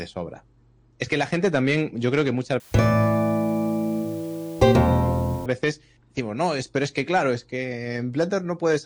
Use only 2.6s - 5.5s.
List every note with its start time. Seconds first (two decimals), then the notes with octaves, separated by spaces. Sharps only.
2.74 A2 E3 D5
4.61 A#2 G4 C5
4.75 E1 F2